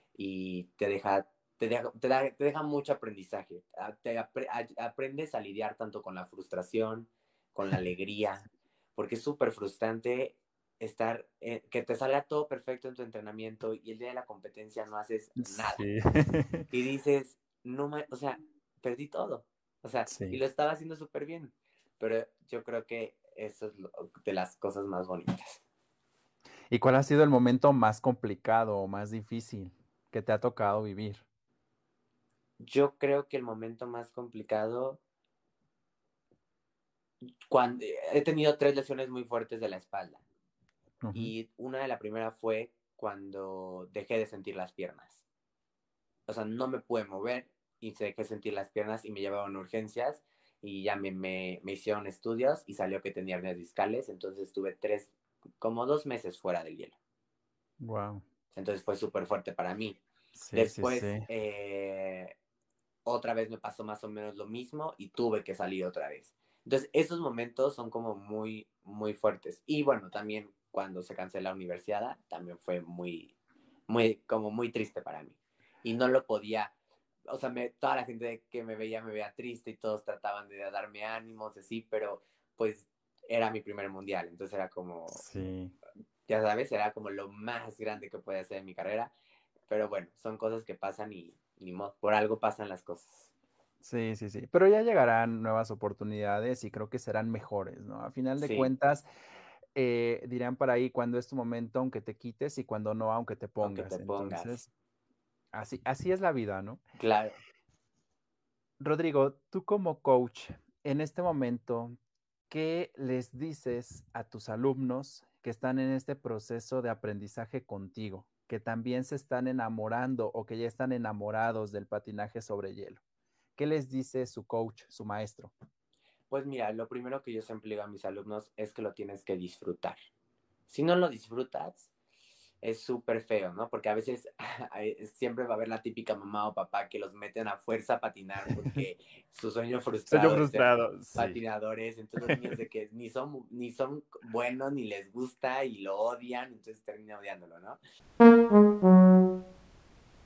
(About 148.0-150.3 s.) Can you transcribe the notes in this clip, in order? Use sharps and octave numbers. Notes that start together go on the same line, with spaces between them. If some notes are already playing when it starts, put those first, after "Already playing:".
A#3
G#3
F#3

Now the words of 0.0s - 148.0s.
y te deja, te deja, te, deja mucho aprendizaje. Ah, te aprendes a lidiar tanto con la frustración, con la alegría, porque es súper frustrante estar, eh, que te salga todo perfecto en tu entrenamiento y el día de la competencia no haces nada. Y dices, no, o sea, perdí todo. O sea, y lo estaba haciendo súper bien. Pero yo creo que eso es de las cosas más bonitas. ¿Y cuál ha sido el momento más complicado o más difícil que te ha tocado vivir? Yo creo que el momento más complicado, cuando he tenido tres lesiones muy fuertes de la espalda. Y una de la primera fue cuando dejé de sentir las piernas. O sea, no me pude mover y dejé de sentir las piernas y me llevaban urgencias y ya me, me, me hicieron estudios y salió que tenía hernias discales, entonces estuve tres, como dos meses fuera del hielo. Wow. Entonces fue súper fuerte para mí. Después, eh, otra vez me pasó más o menos lo mismo y tuve que salir otra vez. Entonces, esos momentos son como muy, muy fuertes. Y bueno, también cuando se canceló la universidad, también fue muy, muy, como muy triste para mí. Y no lo podía, o sea, me, toda la gente que me veía me veía triste y todos trataban de darme ánimos, así, pero pues era mi primer mundial, entonces era como, sí. ya sabes, era como lo más grande que puede hacer en mi carrera, pero bueno, son cosas que pasan y, ni modo, por algo pasan las cosas. Sí, sí, sí, pero ya llegarán nuevas oportunidades y creo que serán mejores, ¿no? A final de cuentas, eh, dirán por ahí cuando es tu momento, aunque te quites, y cuando no, aunque te pongas. Aunque te pongas. Entonces, así, así es la vida, ¿no? Claro. Rodrigo, tú como coach, en este momento, ¿qué les dices a tus alumnos que están en este proceso de aprendizaje contigo, que también se están enamorando o que ya están enamorados del patinaje sobre hielo? ¿Qué les dice su coach, su maestro? Pues mira, lo primero que yo siempre digo a mis alumnos es que lo tienes que disfrutar. Si no lo disfrutas, es súper feo, ¿no? Porque a veces siempre va a haber la típica mamá o papá que los meten a fuerza a patinar porque su sueño frustrado, sueño frustrado patinadores, entonces los niños de que ni son, ni son buenos, ni les gusta y lo odian, entonces terminan odiándolo, ¿no?